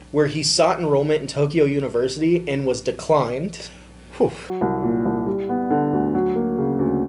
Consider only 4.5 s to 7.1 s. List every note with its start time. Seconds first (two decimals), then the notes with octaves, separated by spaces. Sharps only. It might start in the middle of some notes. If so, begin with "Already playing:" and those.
Already playing: F#3
4.61 C2
4.83 A#2
5.06 C2
5.26 G3
5.49 B3
5.70 D3
5.93 D2
6.15 F#3
6.35 A#3
6.58 C#3
6.79 D2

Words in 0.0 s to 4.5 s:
where he sought enrollment in Tokyo University and was declined. Whew.